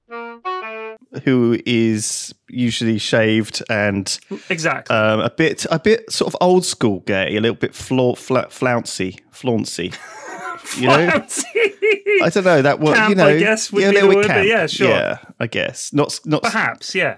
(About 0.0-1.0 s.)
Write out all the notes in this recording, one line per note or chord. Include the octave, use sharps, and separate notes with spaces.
A#3
F#4
A3